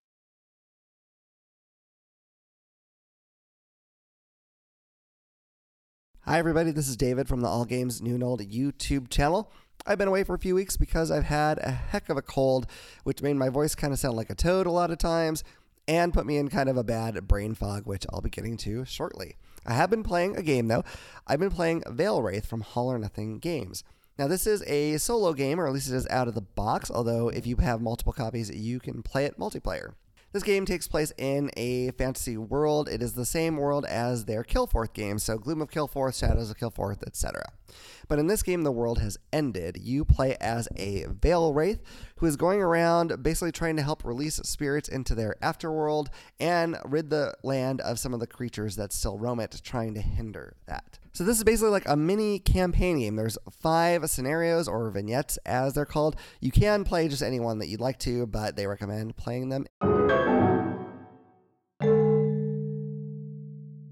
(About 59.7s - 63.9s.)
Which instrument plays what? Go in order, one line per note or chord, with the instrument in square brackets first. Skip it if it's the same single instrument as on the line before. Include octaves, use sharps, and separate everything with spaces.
[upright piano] E1 D2 G#4 C#5 F#5 D#6
C#4 G#4 B4
B4 C5 E5 C#6 G6 G#6
G3 B3 A4 D#5 G5
A2 C3 F#3 F#4
[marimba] D3 G#3 A4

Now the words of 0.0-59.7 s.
Hi, everybody. This is David from the All Games New and Old YouTube channel. I've been away for a few weeks because I've had a heck of a cold, which made my voice kind of sound like a toad a lot of times and put me in kind of a bad brain fog, which I'll be getting to shortly. I have been playing a game, though. I've been playing Veilwraith from All or Nothing Games. Now, this is a solo game, or at least it is out of the box, although if you have multiple copies, you can play it multiplayer. This game takes place in a fantasy world. It is the same world as their Kilforth games, so Gloom of Kilforth, Shadows of Kilforth, etc. But in this game, the world has ended. You play as a Veilwraith who is going around basically trying to help release spirits into their afterworld and rid the land of some of the creatures that still roam it, trying to hinder that. So this is basically like a mini campaign game. There's five scenarios or vignettes as they're called. You can play just any one that you'd like to, but they recommend playing them